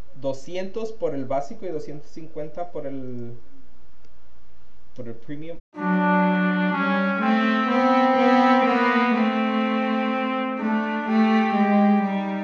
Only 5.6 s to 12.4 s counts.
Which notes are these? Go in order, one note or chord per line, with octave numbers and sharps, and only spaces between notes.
F#3 D4
G3 C#4
A3 C4
B3 C4
B3
A#3 B3
A3 C4
A3 D4
A3 G4
G#3
G3 D#4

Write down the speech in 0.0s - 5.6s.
200 por el básico y 250 por el por el premium.